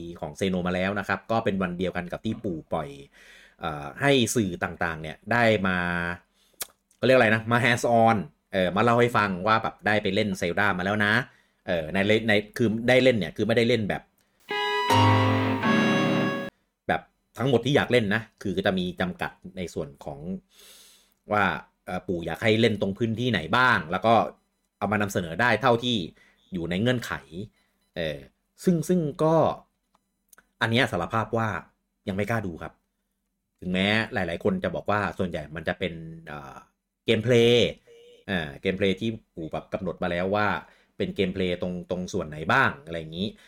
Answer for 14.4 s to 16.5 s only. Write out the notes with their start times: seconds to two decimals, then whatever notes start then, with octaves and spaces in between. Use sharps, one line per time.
14.51 G#4 B5
14.90 G#2 A3 C4 G4 A#5 C#6
15.63 B2 D#3 G3 A3 C#5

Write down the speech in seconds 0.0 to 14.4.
ของเซโนมาแล้วนะครับ ก็เป็นวันเดียวกันกับที่ปู่ปล่อยเอ่อให้สื่อต่างๆ เนี่ยได้มา ก็เรียกอะไรนะ มา hands on เออมาเล่าให้ฟังว่าแบบได้ไปเล่นเซลดามาแล้วนะเออในเลในคือได้เล่นเนี่ยคือไม่ได้เล่นแบบ